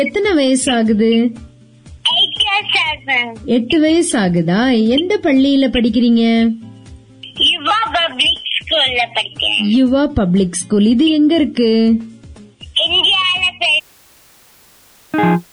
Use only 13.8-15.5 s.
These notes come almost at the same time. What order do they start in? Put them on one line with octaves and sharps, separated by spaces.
D#4 G#4 F3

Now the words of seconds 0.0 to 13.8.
எத்தனை வயசு ஆகுது. எட்டு வயசு ஆகுதா எந்த பள்ளியில படிக்கிறீங்க? ஸ்கூல்ல படிக்கிறேன் யுவா பப்ளிக் ஸ்கூல். இது எங்க இருக்கு?